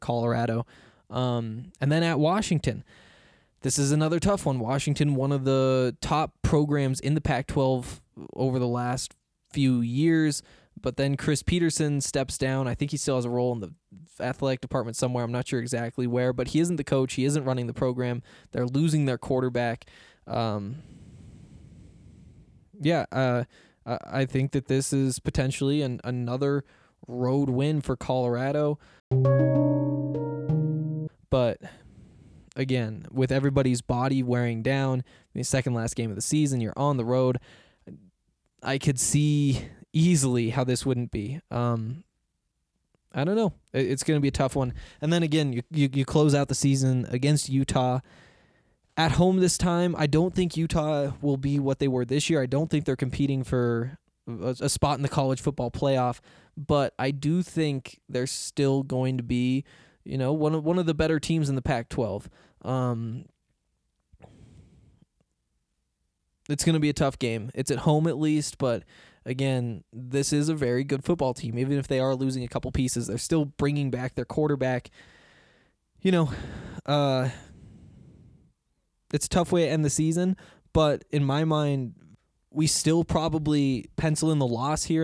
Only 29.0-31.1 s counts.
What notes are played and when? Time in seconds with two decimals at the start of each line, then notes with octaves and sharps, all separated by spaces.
29.11 C3
29.25 C#5
29.39 D#4
29.55 D4
30.15 A#4
30.49 D#3